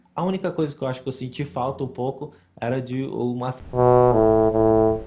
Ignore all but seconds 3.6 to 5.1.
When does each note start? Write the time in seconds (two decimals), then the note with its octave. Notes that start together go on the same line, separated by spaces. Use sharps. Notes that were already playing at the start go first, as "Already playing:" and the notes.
3.75 B2
4.13 A2
4.52 A2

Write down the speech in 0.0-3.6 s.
a única coisa que eu acho que eu senti falta um pouco era de umas